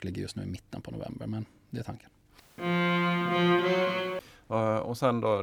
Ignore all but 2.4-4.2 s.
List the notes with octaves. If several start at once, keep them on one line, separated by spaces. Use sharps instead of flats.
F3
F3
F#3